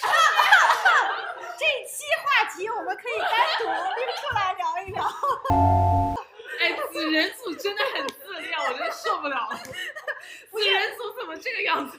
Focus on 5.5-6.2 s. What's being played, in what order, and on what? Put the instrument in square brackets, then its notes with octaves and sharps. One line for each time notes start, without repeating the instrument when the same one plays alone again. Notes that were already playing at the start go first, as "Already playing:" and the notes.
Already playing: [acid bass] F#2 [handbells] F5 A5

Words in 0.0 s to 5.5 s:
这期话题我们可以单独拎出来聊一聊。